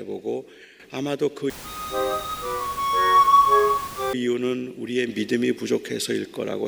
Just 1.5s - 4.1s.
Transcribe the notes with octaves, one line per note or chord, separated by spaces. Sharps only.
D#6
D#4 G4 C5
F#4 B4 D6
C#6
C#6
F#4 A#4 C#5
E4 G#4 C#5
G4 C5 D6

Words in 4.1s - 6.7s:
이유는 우리의 믿음이 부족해서일 거라고